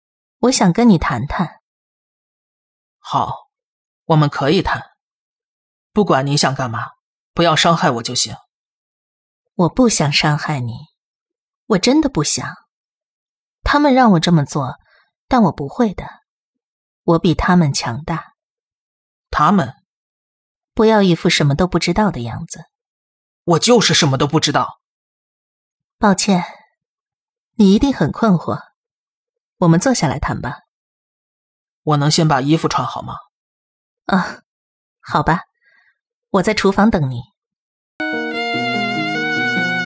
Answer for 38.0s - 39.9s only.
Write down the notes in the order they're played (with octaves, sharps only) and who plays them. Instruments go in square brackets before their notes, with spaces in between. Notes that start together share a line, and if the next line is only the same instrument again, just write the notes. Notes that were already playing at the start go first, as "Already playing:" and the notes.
Already playing: [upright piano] D#4 [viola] F#5
[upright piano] A#3
[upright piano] A#3 [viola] F5
[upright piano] B2
G#3
D#3
[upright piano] A#3 [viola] F#5
[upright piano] B2
F3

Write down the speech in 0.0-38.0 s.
我想跟你谈谈。好，我们可以谈。不管你想干嘛，不要伤害我就行。我不想伤害你，我真的不想。他们让我这么做，但我不会的。我比他们强大。他们，不要一副什么都不知道的样子。我就是什么都不知道。抱歉，你一定很困惑。我们坐下来谈吧。我能先把衣服穿好吗？啊，好吧，我在厨房等你。